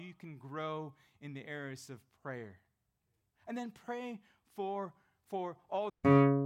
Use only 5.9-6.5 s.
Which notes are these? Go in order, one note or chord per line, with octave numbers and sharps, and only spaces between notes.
C#3